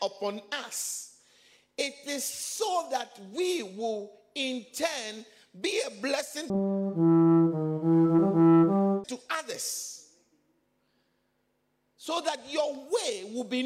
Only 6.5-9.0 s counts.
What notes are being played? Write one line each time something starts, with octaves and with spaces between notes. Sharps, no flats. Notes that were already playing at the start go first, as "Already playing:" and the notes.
Already playing: G3
E3
D#3
E3
E3
G3
E3
G3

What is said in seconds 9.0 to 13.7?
to others. So that your way will be